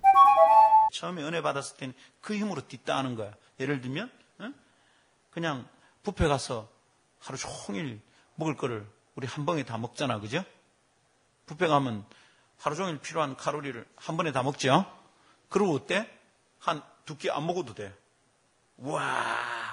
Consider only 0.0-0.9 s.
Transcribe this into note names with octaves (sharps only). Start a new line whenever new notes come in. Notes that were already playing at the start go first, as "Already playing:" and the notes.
G5
C#6
G#5
E5
A5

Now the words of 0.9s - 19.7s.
처음에 은혜 받았을 때는 그 힘으로 뒷다하는 거야. 예를 들면, 그냥 부페 가서 하루 종일 먹을 거를 우리 한 번에 다 먹잖아. 그죠? 부페 가면 하루 종일 필요한 칼로리를 한 번에 다 먹죠? 그리고 어때? 한두끼안 먹어도 돼. 와,